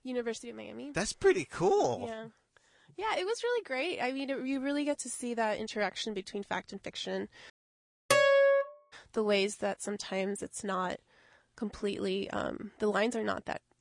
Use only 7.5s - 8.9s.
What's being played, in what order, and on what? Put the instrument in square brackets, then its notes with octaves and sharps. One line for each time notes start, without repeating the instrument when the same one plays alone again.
[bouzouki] C#5